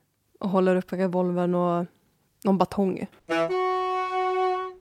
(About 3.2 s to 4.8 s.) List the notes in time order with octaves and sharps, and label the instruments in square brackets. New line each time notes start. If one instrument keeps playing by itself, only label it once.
[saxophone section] E3
F#4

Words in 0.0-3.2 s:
och håller upp revolvern och någon batong.